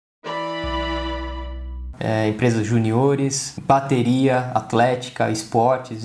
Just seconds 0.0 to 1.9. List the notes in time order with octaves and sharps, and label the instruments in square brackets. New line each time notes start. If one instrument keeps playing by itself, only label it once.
[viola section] E3 D5 B5
[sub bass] B1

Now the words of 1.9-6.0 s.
é, empresas juniores, bateria, atlética, esportes,